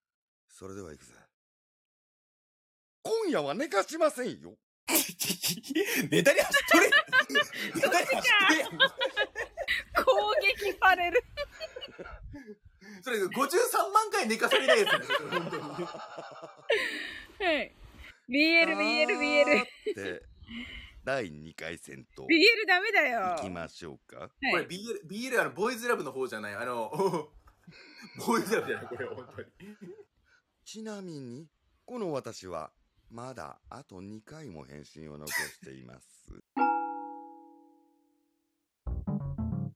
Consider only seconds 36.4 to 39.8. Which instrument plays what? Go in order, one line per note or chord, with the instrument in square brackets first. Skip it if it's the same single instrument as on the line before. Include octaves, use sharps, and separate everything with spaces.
[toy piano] D4 E4 B4 G#5 A#5
[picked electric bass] A#1 D#2
D3 G3 G#3
F1 C#3
E2 G2 A#2 A3
G#2 C#3 F3 G3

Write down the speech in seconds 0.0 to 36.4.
それでは行くぜ。今夜は寝かしませんよ。ネタに走っとれネタに走っとれやん攻撃される。それ53万回寝かされないやつね。本当に。はい。BL、BL、BL。で、第2回戦と BL ダメだよ。行きましょうか。これはい。BL、BL あの、ボーイズラブの方じゃない。あの、ボーイズラブじゃない、これ、本当に。ちなみに、この私は、まだあと2回も返信を残しています。